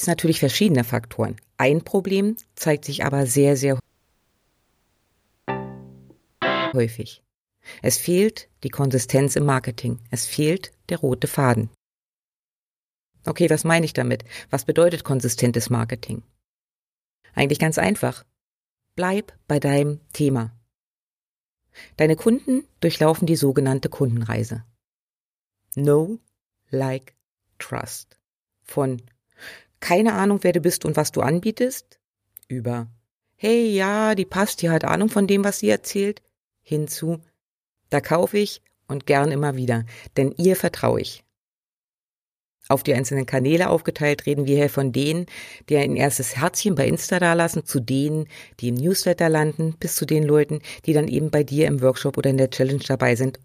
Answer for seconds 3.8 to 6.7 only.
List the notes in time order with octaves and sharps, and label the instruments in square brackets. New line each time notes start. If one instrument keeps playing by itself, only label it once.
[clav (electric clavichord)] C2 G4 A5
[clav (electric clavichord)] G3 C4 F#4 [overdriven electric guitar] E4 C5